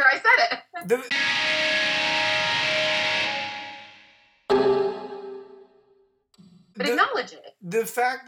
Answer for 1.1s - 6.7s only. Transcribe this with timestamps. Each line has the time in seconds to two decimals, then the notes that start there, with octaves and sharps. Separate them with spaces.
1.12 C#4 D#4
4.50 C3 G4 G#4 G#5 A5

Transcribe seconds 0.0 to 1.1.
I said it. the,